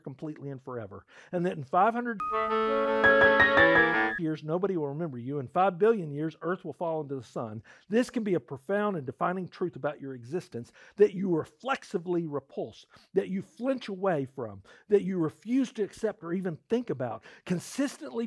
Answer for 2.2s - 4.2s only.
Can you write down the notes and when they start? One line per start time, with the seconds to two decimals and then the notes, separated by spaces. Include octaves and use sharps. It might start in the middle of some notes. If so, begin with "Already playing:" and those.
Already playing: D#6
2.31 A3
2.50 A3
2.68 C#4
2.86 A3
3.03 C#4 G#6
3.21 A3 G#6
3.39 C#4 A#6
3.56 E3 A6
3.74 A#3 G#6
3.93 A2